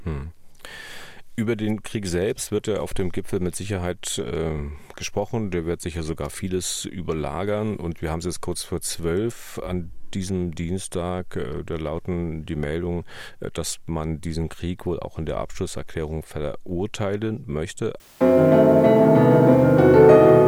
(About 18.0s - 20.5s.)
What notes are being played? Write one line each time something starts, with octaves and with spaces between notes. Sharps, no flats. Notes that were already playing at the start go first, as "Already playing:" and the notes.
F#2 C4
D#3
F#2 A3
D#3
C2 A3
C3 D#3
C2 B3
C3 D#3
E2 C4
D#3
E2 F#4
D#3 A4
C2 D#5
B2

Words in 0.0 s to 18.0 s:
Hm. Über den Krieg selbst wird ja auf dem Gipfel mit Sicherheit äh, gesprochen. Der wird sicher sogar vieles überlagern. Und wir haben es jetzt kurz vor zwölf an diesem Dienstag, äh, da lauten die Meldungen, äh, dass man diesen Krieg wohl auch in der Abschlusserklärung verurteilen möchte.